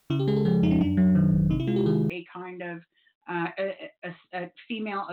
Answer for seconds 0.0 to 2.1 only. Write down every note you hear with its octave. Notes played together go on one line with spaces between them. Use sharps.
C#3 E4
G4
G#3 G#4
A4
F3 G#4
F2 D#4
C#4
F#2 D4
F#3
D#3
G#1
C3 D#4
E4
G#3 F4
G4
D#3 G#4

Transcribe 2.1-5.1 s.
a kind of uh, a, a, a, female